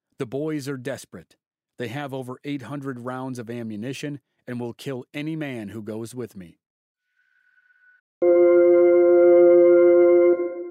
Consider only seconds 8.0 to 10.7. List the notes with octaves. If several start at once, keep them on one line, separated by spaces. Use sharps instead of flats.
F4 C5